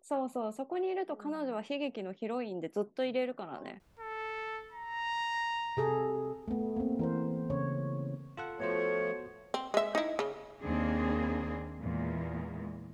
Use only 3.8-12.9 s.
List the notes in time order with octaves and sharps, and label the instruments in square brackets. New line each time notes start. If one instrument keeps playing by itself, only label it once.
[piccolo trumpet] A4
A#5
[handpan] C3 G#4 A4
A3 B3
A#3 C4
E3 A#4 C5
C#3 C#5
[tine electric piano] F4 A4 F#5
[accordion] F3 A3 [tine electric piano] B3 F#4 C5 [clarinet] C#5
[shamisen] C4
G#3 E5
D#4 E4
C#3
[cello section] D#2 A#3 C4 D4 G#4
E2 A#2 G#3